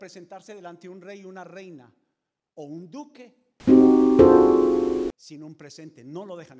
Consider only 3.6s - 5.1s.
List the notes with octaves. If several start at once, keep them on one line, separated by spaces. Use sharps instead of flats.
C4 D#4 F#4 G4
D4 F4 F#4 G#4 A4 C5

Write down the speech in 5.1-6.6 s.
sin un presente. No lo dejan